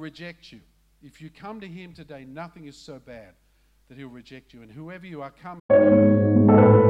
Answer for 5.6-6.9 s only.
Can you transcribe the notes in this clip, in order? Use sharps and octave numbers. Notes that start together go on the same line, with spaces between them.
G#2 C#5
G#3
G#2
G#3
A4
A2 B4